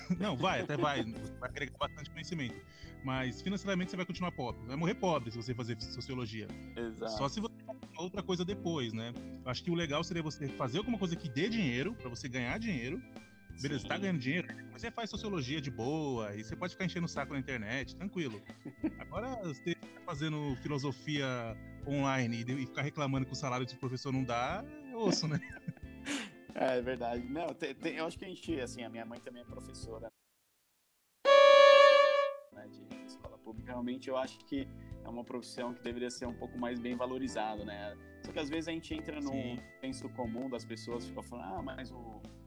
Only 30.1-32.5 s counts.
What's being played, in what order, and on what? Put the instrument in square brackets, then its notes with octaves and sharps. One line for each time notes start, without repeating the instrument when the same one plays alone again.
[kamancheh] C#5 D5